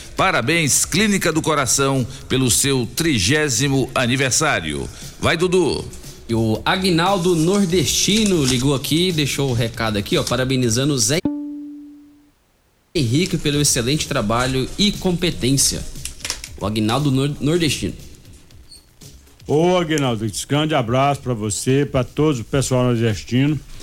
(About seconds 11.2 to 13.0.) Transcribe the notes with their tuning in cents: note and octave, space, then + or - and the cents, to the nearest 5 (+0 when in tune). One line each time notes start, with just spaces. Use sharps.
D4 -10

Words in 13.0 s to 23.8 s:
Henrique pelo excelente trabalho e competência. O Agnaldo Nor Nordestino. Ô, Aguinaldo, grande abraço para você, para todo o pessoal nordestino.